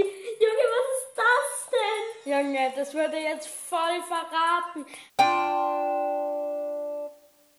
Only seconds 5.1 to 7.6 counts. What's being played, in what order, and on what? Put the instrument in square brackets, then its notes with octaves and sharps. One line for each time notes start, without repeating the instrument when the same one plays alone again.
[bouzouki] D4 F4 G5